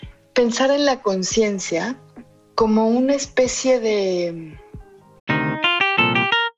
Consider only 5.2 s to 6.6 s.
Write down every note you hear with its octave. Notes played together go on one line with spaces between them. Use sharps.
D2 C3 D#3 D#4
F4
G4
C2 A#2 F3 A4
G4
A#4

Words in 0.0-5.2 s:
pensar en la conciencia como una especie de...